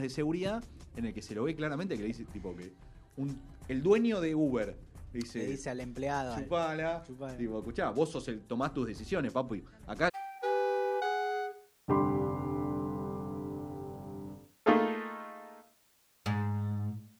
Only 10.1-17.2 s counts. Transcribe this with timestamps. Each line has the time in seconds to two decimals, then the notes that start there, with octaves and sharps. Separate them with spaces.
10.14 G5
10.43 G4 B4 G#5
11.02 G#4 F#5
11.88 F1 G2 D3 G4 B5 C6
14.66 A3 A#3 D#4 F4 G#4 A4
16.26 G#2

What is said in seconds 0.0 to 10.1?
de seguridad, en el que se lo ve claramente que le dice, tipo, que un- el dueño de Uber dice, Le dice al empleado. al- chupala, Chupala. tipo, escuchá, vos sos el, tomás tus decisiones, papu. Acá